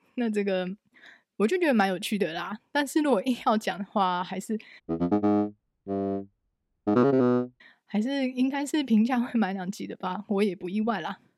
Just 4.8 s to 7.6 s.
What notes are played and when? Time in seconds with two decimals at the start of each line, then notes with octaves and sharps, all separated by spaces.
4.89 E2
5.00 F2
5.11 G#2
5.23 G#2
5.88 G2
6.87 G#2
6.95 B2
7.04 C#3
7.12 C3
7.20 B2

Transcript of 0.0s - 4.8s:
那这个我就觉得蛮有趣的啦。但是如果硬要讲的话，还是